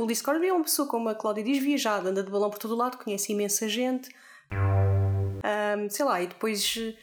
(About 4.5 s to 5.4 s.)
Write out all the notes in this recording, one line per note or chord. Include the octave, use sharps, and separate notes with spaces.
G2